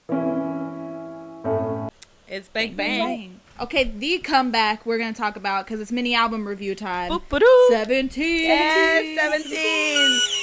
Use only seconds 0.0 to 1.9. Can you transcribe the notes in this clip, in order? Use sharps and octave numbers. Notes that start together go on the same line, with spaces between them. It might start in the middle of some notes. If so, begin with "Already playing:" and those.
E3 C#4 E4
A2 A3 C#4 A4